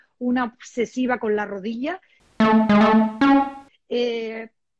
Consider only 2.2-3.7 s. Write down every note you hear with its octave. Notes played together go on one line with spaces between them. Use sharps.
A3
G#3
A3
C#4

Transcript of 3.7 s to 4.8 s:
Eh,